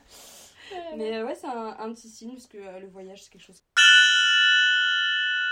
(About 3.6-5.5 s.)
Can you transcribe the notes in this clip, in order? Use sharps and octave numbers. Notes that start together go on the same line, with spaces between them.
F6 F#6 A6 E7 F#7 G7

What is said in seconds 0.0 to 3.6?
Mais euh, ouais, c'est un, petit signe parce que euh, le voyage c'est quelque chose